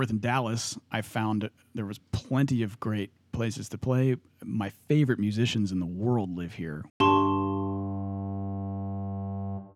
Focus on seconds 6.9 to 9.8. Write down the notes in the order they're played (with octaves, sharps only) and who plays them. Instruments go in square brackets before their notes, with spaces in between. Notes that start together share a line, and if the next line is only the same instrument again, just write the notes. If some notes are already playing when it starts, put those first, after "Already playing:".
[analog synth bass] G2 [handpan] D4 [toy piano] G4 [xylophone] A5 C6 C#6